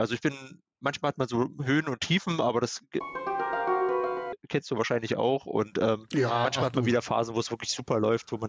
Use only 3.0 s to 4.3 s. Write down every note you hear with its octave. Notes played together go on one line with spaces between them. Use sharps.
C#6
C5
G4
A#4
F5
F#4
B4
F5
B4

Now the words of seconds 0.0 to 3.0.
Also ich bin, manchmal hat man so Höhen und Tiefen, aber das